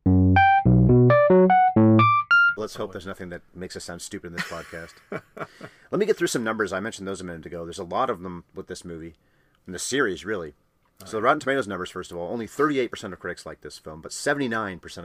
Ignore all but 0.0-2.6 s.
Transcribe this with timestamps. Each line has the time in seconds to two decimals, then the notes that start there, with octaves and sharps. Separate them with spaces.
0.06 F#2
0.36 G5
0.66 B1
0.89 B2
1.10 D5
1.30 F#3
1.50 F#5
1.76 A2
1.99 D6
2.31 F6